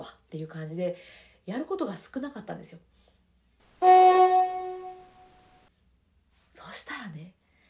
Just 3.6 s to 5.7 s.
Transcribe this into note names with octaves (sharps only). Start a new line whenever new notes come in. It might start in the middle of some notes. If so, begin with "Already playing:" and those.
F#4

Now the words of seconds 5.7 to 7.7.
そしたらね